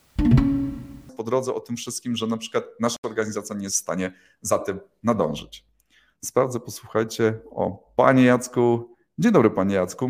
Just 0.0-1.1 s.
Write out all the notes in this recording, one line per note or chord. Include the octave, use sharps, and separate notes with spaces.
D4
A#3
C3
C#4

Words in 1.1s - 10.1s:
po drodze o tym wszystkim, że na przykład nasza organizacja nie jest w stanie za tym nadążyć. Sprawdzę, posłuchajcie. O, panie Jacku. Dzień dobry, panie Jacku.